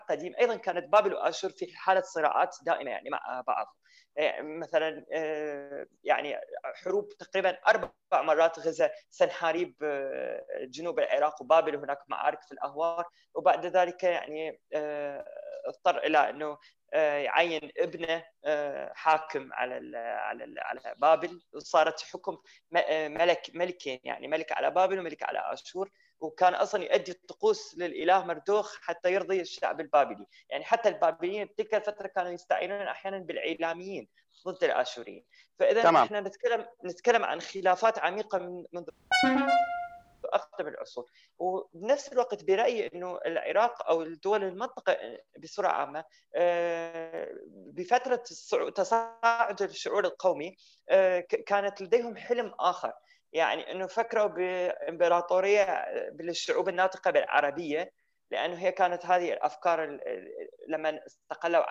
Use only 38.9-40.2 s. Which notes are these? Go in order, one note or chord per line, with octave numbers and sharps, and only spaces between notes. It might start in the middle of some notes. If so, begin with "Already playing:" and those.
F#5
C4
C#4
F5